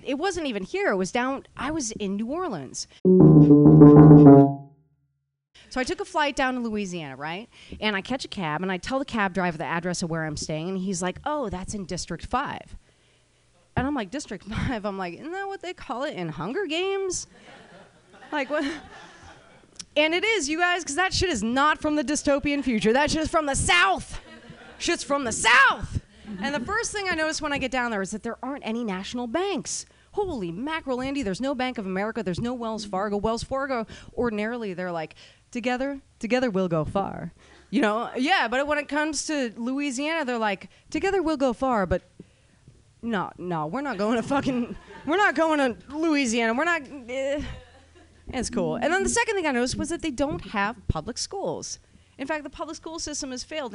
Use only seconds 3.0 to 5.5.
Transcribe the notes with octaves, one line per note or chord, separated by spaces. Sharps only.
F#3
D#2
D3
D3
D#2
D3
D#2
D3
C#3